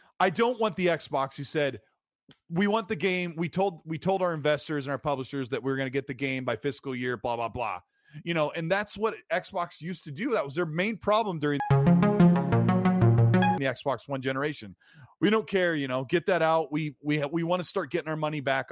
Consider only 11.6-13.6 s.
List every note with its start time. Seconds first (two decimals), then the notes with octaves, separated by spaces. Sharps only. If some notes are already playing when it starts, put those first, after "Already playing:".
Already playing: G#5
11.70 C#3
11.87 F3
12.02 G#3
12.20 F3
12.36 C#3
12.52 A#2
12.69 F#3
12.85 F#3
13.02 A#2
13.18 A#2
13.34 F#3
13.42 G#5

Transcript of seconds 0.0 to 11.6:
I don't want the Xbox who said we want the game. We told we told our investors and our publishers that we are going to get the game by fiscal year. Blah blah blah. You know, and that's what Xbox used to do. That was their main problem during